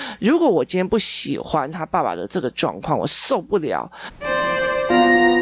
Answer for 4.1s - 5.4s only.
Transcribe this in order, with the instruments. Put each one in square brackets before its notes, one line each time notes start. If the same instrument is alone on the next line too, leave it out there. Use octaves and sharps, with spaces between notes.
[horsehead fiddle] C5 D5
[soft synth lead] B3 [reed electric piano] F4 [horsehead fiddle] A#5